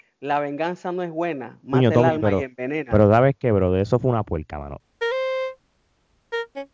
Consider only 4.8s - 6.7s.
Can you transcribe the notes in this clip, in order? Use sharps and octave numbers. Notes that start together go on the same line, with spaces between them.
A#4
C5
A#4
C#4